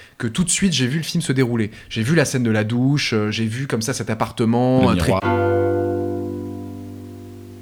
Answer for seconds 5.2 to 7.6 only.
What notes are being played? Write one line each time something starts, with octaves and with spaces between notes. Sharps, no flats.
G2 B3 F4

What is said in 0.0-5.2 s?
que tout de suite j'ai vu le film se dérouler. J'ai vu la scène de la douche, j'ai vu comme ça cet appartement